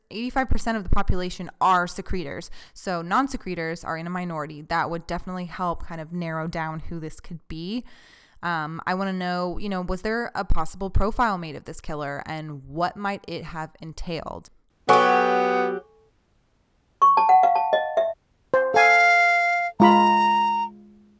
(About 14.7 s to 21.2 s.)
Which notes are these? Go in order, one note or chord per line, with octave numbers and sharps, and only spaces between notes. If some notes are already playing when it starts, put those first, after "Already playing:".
F#3 B3 G4 A4 G#5 C#6
C#6
A5
F#5
F5
A5
D#5
E5
C5
A4 F5 G#5
G#3 F4 A#5 B5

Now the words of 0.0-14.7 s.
85% of the population are secretors. So non secretors are in a minority. That would definitely help kind of narrow down who this could be. Um, I want to know, you know, was there a possible profile made of this killer and what might it have entailed?